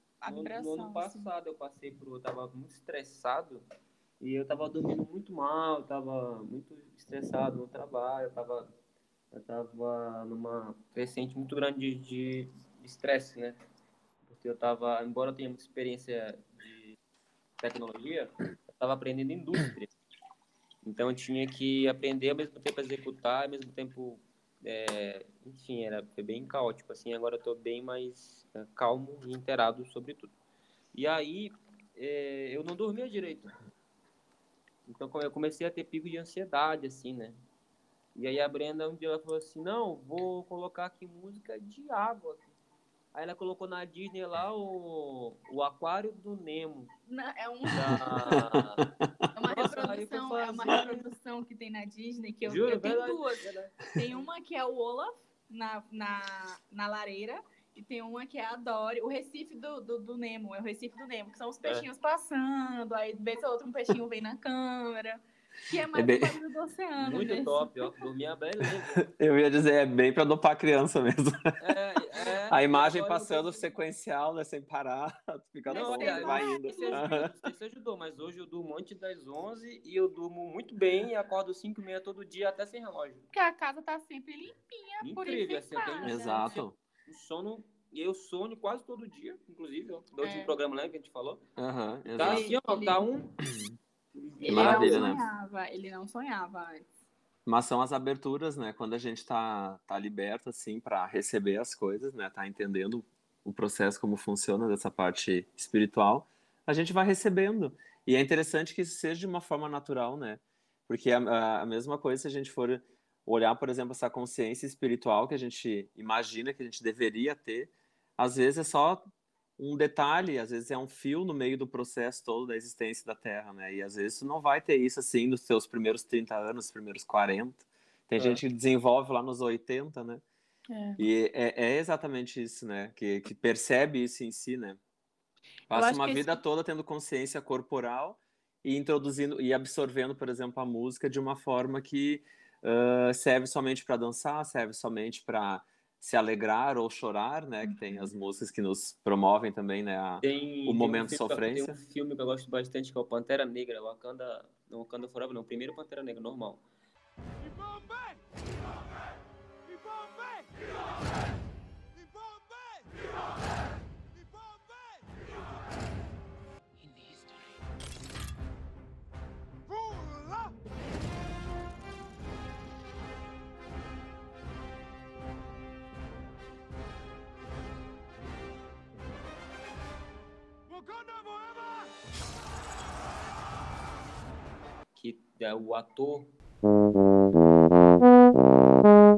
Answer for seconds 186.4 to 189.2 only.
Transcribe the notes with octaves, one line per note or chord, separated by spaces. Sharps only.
G#2
G2
E2
F2
B3
C2
G#3